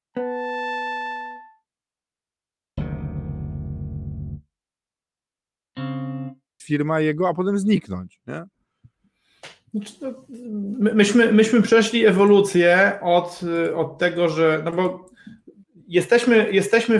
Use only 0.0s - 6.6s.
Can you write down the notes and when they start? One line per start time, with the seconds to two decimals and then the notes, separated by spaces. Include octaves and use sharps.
0.17 B3 A5
2.77 F#1 D2 C3 D#3
5.77 C#3 C4